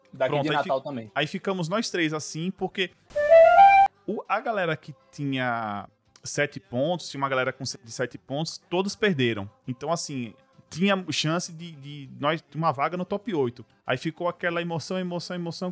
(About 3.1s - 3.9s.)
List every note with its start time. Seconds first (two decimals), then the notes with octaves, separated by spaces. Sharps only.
3.15 D5
3.29 E5
3.42 F5
3.56 G5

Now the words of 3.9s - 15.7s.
o- a galera que tinha sete pontos, tinha uma galera com de sete pontos, todos perderam. Então, assim, tinha chance de, de nós de uma vaga no top 8. Aí ficou aquela emoção, emoção, emoção.